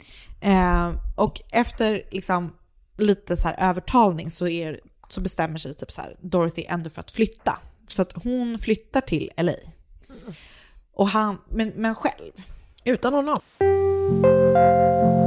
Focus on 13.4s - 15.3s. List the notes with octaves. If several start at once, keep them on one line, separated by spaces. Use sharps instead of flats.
F2 G4
C3 F3 A3
C5
F2 F5
C3 F3 A3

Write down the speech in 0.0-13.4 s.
Eh, och efter liksom lite så här övertalning så, är, så bestämmer sig typ så här Dorothy ändå för att flytta. Så att hon flyttar till LA. Och han, men, men själv. Utan honom?